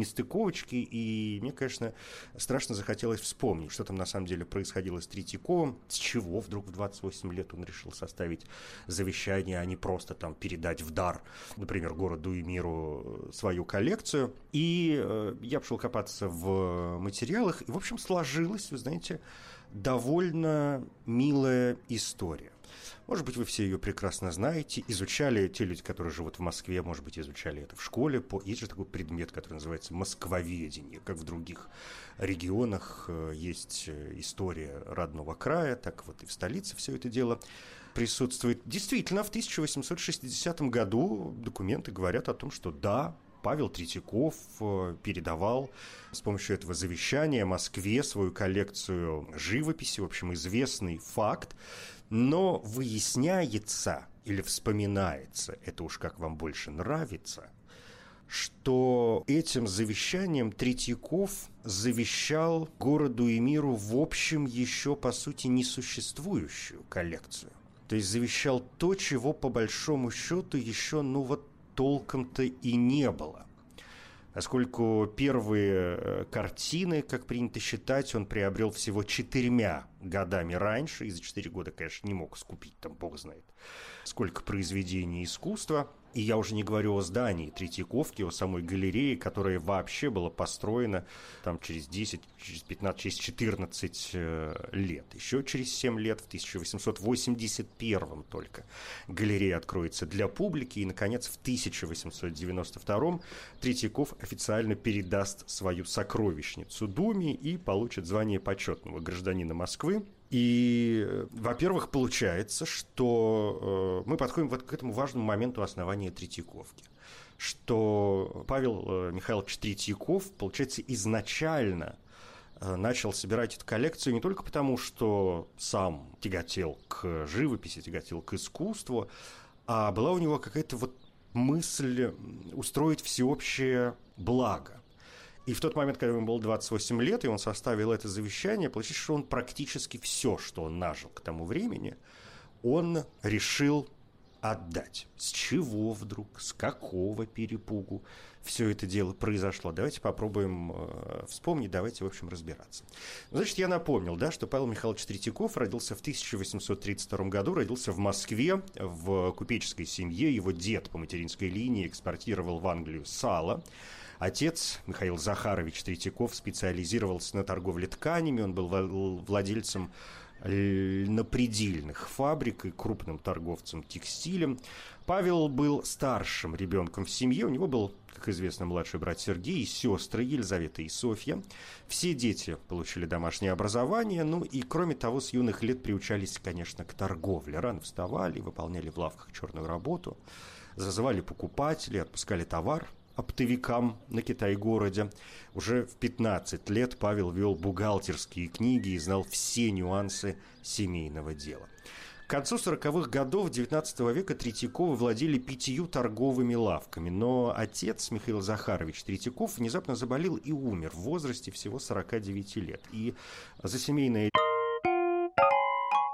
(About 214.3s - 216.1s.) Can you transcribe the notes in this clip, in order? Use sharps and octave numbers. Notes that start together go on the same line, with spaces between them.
A#4 D#5 C6 D#6
F4 F#5
C#5 F5 G5 A5 D#6
G#5 B5 C6
G#5 C#6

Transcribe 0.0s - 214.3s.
нестыковочки, и мне, конечно, страшно захотелось вспомнить, что там на самом деле происходило с Третьяковым, с чего вдруг в 28 лет он решил составить завещание, а не просто там передать в дар, например, городу и миру свою коллекцию. И э, я пошел копаться в материалах, и, в общем, сложилось, вы знаете, довольно милая история. Может быть, вы все ее прекрасно знаете, изучали, те люди, которые живут в Москве, может быть, изучали это в школе. По... Есть же такой предмет, который называется москвоведение, как в других регионах э, есть э, история родного края, так вот и в столице все это дело присутствует. Действительно, в 1860 году документы говорят о том, что да, Павел Третьяков э, передавал с помощью этого завещания Москве свою коллекцию живописи, в общем, известный факт, но выясняется или вспоминается, это уж как вам больше нравится, что этим завещанием Третьяков завещал городу и миру в общем еще, по сути, несуществующую коллекцию. То есть завещал то, чего по большому счету еще, ну вот, толком-то и не было. Поскольку первые э, картины, как принято считать, он приобрел всего четырьмя годами раньше, и за четыре года, конечно, не мог скупить, там бог знает, сколько произведений искусства– и я уже не говорю о здании Третьяковки, о самой галерее, которая вообще была построена там через 10, через 15, через 14 э, лет. Еще через 7 лет, в 1881 только, галерея откроется для публики. И, наконец, в 1892 Третьяков официально передаст свою сокровищницу Думе и получит звание почетного гражданина Москвы. И, во-первых, получается, что э, мы подходим вот к этому важному моменту основания Третьяковки что Павел э, Михайлович Третьяков, получается, изначально э, начал собирать эту коллекцию не только потому, что сам тяготел к живописи, тяготел к искусству, а была у него какая-то вот мысль устроить всеобщее благо. И в тот момент, когда ему было 28 лет, и он составил это завещание, получилось, что он практически все, что он нажил к тому времени, он решил отдать. С чего вдруг, с какого перепугу все это дело произошло? Давайте попробуем э, вспомнить, давайте, в общем, разбираться. Значит, я напомнил, да, что Павел Михайлович Третьяков родился в 1832 году, родился в Москве, в купеческой семье. Его дед по материнской линии экспортировал в Англию сало. Отец Михаил Захарович Третьяков специализировался на торговле тканями, он был владельцем на предельных фабрик и крупным торговцем текстилем. Павел был старшим ребенком в семье. У него был, как известно, младший брат Сергей и сестры Елизавета и Софья. Все дети получили домашнее образование, ну и, кроме того, с юных лет приучались, конечно, к торговле. Рано вставали, выполняли в лавках черную работу, зазывали покупателей, отпускали товар– оптовикам на Китай-городе. Уже в 15 лет Павел вел бухгалтерские книги и знал все нюансы семейного дела. К концу 40-х годов XIX века Третьяковы владели пятью торговыми лавками, но отец Михаил Захарович Третьяков внезапно заболел и умер в возрасте всего 49 лет. И за семейное